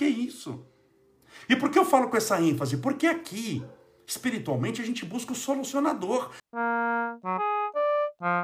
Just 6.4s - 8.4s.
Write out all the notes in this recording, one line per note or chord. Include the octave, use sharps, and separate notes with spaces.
A#3
F#3
G#4
D5
F3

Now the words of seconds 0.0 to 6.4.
isso. E por que eu falo com essa ênfase? Porque aqui Espiritualmente a gente busca o solucionador,